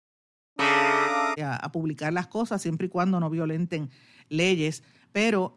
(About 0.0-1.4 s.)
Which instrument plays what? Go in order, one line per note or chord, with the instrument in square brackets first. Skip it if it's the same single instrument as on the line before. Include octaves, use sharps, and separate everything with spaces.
[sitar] C#3 [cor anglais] D4 [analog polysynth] A4 E5 F5 [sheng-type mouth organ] A#5 D6 D#6